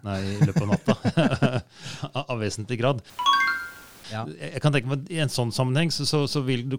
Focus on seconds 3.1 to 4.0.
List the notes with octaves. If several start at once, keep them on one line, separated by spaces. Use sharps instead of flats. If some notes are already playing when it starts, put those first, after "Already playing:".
B5
C#6
G6
C7
F6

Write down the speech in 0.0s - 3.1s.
Nei, i løpet av natta. av, vesentlig grad.